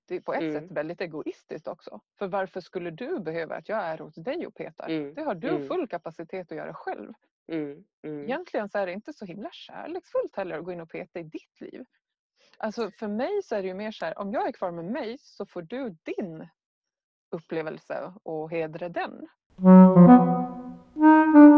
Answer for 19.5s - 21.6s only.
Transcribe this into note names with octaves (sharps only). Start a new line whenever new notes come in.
F#3
F3
B3
D#4
D4